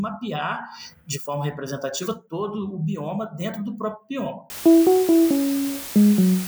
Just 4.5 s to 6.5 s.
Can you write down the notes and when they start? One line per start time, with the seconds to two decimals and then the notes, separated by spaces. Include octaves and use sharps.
4.66 E4
4.87 F#4
5.09 E4
5.31 C#4
5.96 G#3
6.18 F#3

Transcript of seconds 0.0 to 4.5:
mapear de forma representativa todo o bioma dentro do próprio bioma.